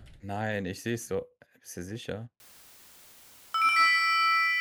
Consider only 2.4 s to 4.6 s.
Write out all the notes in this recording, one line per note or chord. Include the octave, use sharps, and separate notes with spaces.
E6
D7
E6
B6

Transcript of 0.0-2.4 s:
Nein, ich sehe es so. Bist du sicher?